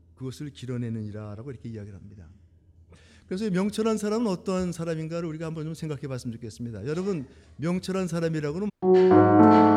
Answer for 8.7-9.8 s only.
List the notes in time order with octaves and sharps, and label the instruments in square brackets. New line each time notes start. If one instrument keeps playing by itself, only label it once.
[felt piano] F#3
G#2
A3